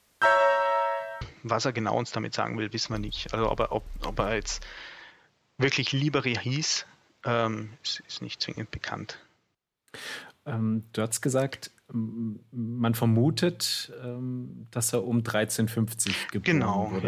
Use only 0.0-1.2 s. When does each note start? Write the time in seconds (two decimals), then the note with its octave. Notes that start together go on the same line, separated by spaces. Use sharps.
0.22 C#5 E5 A#5 E6 G6